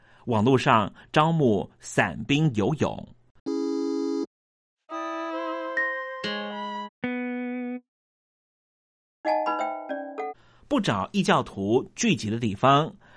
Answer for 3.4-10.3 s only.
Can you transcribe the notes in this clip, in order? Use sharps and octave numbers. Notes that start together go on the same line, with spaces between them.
C#4 E4 G#4
E4 D5 G5 D#6
C5 C6
A#6
G#3 C#5
B5
B3
D#4 D#5 F#5 G#5 A5
D#4 B4 G#5 B5
C5 E5 G5
C#4 D5
A4 F#5